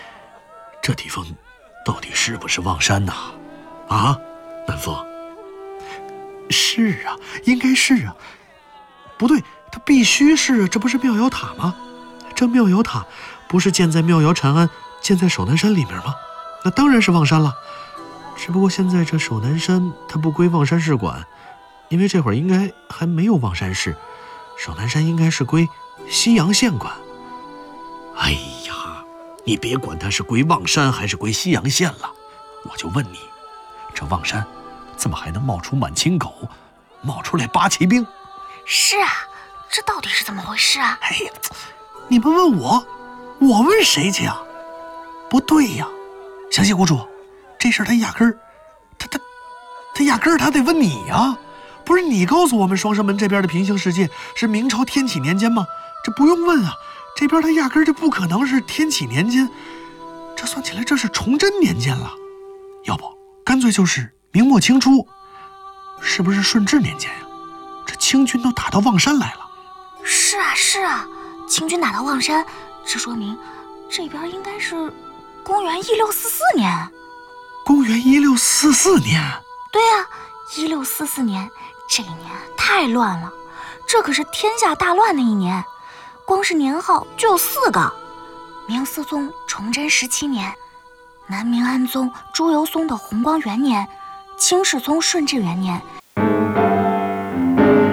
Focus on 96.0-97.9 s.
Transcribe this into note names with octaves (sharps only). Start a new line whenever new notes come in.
G#2 A3
G2 A4 F5
F2
G#1 G#3 D4